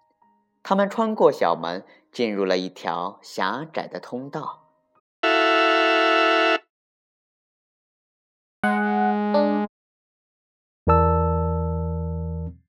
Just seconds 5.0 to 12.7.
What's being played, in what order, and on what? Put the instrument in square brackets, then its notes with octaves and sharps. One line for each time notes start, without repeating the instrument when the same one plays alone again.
[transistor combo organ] E4 F#4 A4 E5 F5
[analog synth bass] G#3 [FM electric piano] F#5
[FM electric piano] D4
[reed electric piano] E2 E3 A#4 D5 A5 E6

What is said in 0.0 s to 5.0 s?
他们穿过小门，进入了一条狭窄的通道。